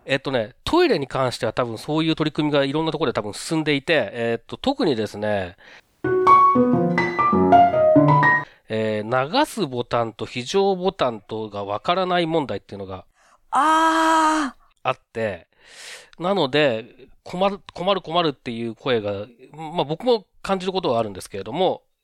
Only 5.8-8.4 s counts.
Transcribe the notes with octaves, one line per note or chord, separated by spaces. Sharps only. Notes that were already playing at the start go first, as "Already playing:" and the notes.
F#4
C#6
B3
F3
B6
D6
F#2
F5
D#5
D3
B5
A#6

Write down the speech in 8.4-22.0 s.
えー流すボタンと非常ボタンとがわからない問題っていうのがああって、なので、困る、困る困るっていう声が、まあ僕も感じることはあるんですけれども、